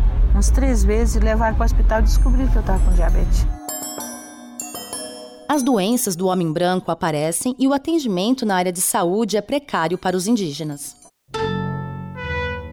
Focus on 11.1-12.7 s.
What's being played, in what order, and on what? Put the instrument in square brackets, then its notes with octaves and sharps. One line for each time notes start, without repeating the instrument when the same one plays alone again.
[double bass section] F#1 F#2 [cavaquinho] A4
[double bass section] F#1 D#2 [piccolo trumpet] B4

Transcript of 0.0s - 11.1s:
uns três vezes, levaram para o hospital e descobriram que eu estava com diabetes. As doenças do homem branco aparecem e o atendimento na área de saúde é precário para os indígenas.